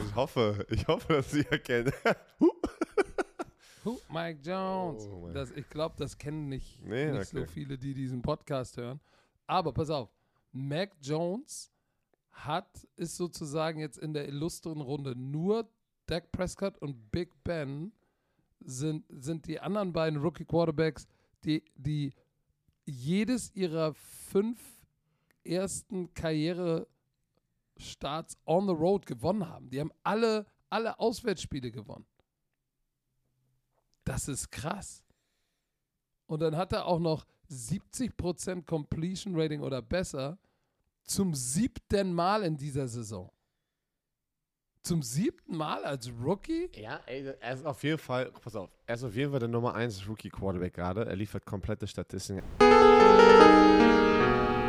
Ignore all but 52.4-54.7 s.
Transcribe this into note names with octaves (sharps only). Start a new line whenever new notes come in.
B3 G#4
A4
G#4
G3 A4
A#4
A4
D#4 G#4
A#3
B2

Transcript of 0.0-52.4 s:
ich hoffe, ich hoffe, dass sie erkennen. Who? Mike Jones. Oh, das, ich glaube, das kennen nicht, Nee, nicht so okay. viele, die diesen Podcast hören. Aber pass auf, Mac Jones hat, ist sozusagen jetzt in der illustren Runde nur Dak Prescott und Big Ben sind, sind die anderen beiden Rookie Quarterbacks, die, die jedes ihrer fünf ersten Karrierestarts on the road gewonnen haben. Die haben alle, alle Auswärtsspiele gewonnen. Das ist krass. Und dann hat er auch noch 70% Completion Rating oder besser zum siebten Mal in dieser Saison. Zum siebten Mal als Rookie? Ja, ey, er ist auf jeden Fall, pass auf, er ist auf jeden Fall der Nummer 1 Rookie Quarterback gerade. Er liefert komplette Statistiken.